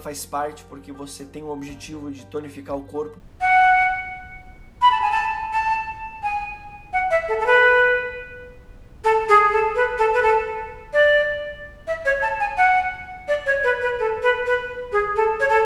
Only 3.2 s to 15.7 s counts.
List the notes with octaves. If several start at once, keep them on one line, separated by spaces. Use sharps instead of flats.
F#5
B5
A5
G#5
A5
A5
G#5
F#5
E5
A4
A4
B4
A4
G#4
A4
B4
A4
B4
A4
D5
E5
C#5
A5
G#5
F#5
D5
C#5
B4
B4
A4
B4
B4
G#4
A4
C#5
A4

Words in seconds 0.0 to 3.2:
faz parte porque você tem o objetivo de tonificar o corpo,